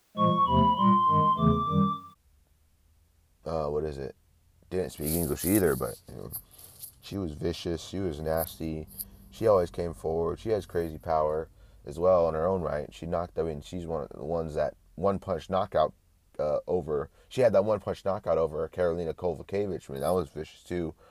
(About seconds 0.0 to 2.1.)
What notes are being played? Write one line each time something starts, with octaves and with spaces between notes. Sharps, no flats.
A#2 F3 G#3 C#6
E2 C3 F3 A3 B5
A#2 G3 C6
G2 D#3 G#3
E2 C#3 E3 A3 D6
F#2 D#3 G3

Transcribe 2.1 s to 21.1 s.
Uh, what is it? Didn't speak English either, but you know, she was vicious. She was nasty. She always came forward. She has crazy power as well in her own right. She knocked. I mean, she's one of the ones that one punch knockout uh, over. She had that one punch knockout over Karolina Kowalkiewicz. I mean, that was vicious too.